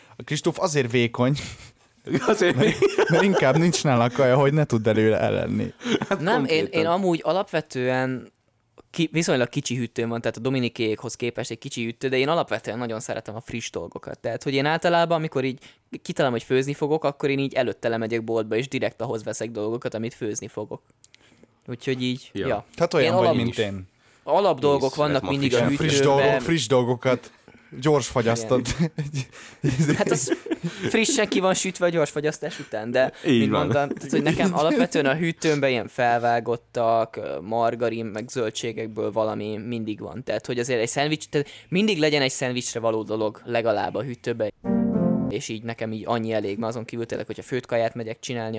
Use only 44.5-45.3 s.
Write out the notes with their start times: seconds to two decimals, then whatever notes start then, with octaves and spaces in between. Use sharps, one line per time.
44.65 E2 C3 G3 A#3
44.93 F3 A3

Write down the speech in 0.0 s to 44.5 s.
a Kristóf azért vékony, Azért még... mert inkább nincs nála kaja, hogy ne tud előle ellenni. Hát Nem, én, én amúgy alapvetően ki, viszonylag kicsi hűtőm van, tehát a Dominikékhoz képest egy kicsi hűtő, de én alapvetően nagyon szeretem a friss dolgokat. Tehát, hogy én általában, amikor így kitalálom, hogy főzni fogok, akkor én így előtte lemegyek boltba, és direkt ahhoz veszek dolgokat, amit főzni fogok. Úgyhogy így, ja. Ja. Tehát olyan Én vagy, alap- mint én. Alap dolgok vannak mindig a Ilyen friss, hűtőben. dolgok, friss dolgokat gyors fagyasztod. Hát az frissen ki van sütve a gyors fagyasztás után, de Így mint van. mondtam, tehát, hogy nekem alapvetően a hűtőmben ilyen felvágottak, margarin, meg zöldségekből valami mindig van. Tehát, hogy azért egy szendvics, tehát mindig legyen egy szendvicsre való dolog legalább a hűtőbe,